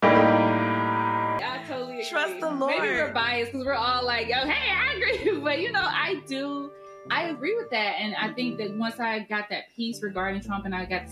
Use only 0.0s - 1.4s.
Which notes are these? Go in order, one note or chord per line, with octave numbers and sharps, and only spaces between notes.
A2 G3 A#3 D#4 G4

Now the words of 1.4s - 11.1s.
I, I totally agree. Trust the Lord. Maybe we're biased because we're all like, oh, hey, I agree. But you know, I do I agree with that. And I think that once I got that piece regarding Trump and I got to